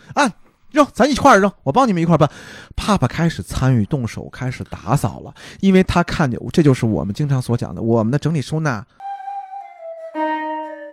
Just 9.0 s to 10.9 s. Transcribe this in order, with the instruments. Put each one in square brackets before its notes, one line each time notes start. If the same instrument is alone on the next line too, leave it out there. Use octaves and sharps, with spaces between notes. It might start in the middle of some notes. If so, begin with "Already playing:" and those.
Already playing: [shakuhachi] G5
F5
E5
E5
[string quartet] D#4 [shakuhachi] D#5
[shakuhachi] D#5
D5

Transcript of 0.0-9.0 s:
啊，扔，咱一块儿扔，我帮你们一块儿搬。爸爸开始参与动手，开始打扫了，因为他看见，这就是我们经常所讲的，我们的整理收纳